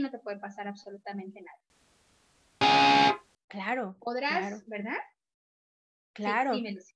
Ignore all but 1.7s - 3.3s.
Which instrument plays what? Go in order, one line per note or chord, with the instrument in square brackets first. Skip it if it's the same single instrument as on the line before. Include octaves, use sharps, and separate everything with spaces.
[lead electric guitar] F4 G#4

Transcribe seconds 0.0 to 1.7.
no te puede pasar absolutamente nada.